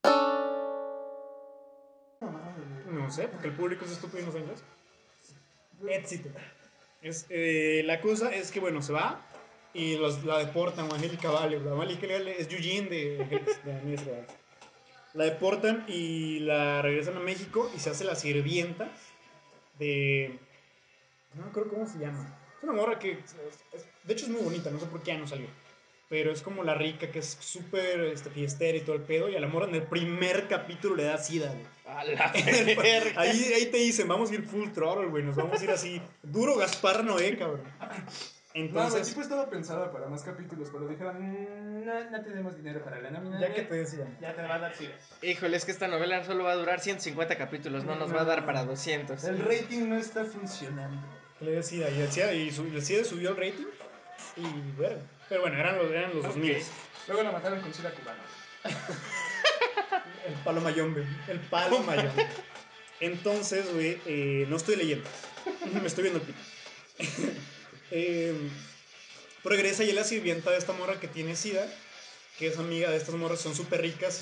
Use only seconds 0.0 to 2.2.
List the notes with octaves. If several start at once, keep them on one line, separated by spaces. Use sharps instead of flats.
C#4 D4 A4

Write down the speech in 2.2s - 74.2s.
mamada, güey? No sé, porque el público es estúpido y no sabe inglés. Éxito. Es, eh, la cosa es que, bueno, se va y los, la deportan, o Angélica Vale. La Angélica Vale es Eugene de, de Reales. La deportan y la regresan a México y se hace la sirvienta de... No me acuerdo cómo se llama. Es una morra que... es- es- de hecho es muy bonita, no sé por qué ya no salió. Pero es como la rica que es súper este, fiestera y todo el pedo. Y a la morra en el primer capítulo le da sida, güey. A la verga. Ahí, ahí te dicen, vamos a ir full throttle, güey. Nos vamos a ir así. Duro Gaspar Noé, cabrón. No, güey, Entonces, tipo estaba pensada para más capítulos, pero dijeron, "Mm, no, no tenemos dinero para la nómina. ya que te decía. Ya te va a dar sida. Híjole, es que esta novela solo va a durar 150 capítulos, no nos va a dar para 200. El rating no está funcionando. Le decía, y decía, y su, el SIDA subió el rating. Y bueno, pero bueno, eran los, eran los 2000. Luego la mataron con sida cubana. El palo mayón, güey. El palo mayón. Entonces, güey, eh, no estoy leyendo. Me estoy viendo el pito. eh, regresa y es la sirvienta de esta morra que tiene sida. Que es amiga de estas morras, son súper ricas